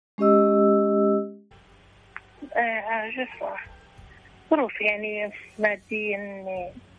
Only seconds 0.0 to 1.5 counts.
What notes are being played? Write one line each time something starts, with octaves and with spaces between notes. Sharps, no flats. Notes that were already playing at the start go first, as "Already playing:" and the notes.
G#3 C#4 G4 D#5 E6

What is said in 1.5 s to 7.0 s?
آه ظروف يعني ماديا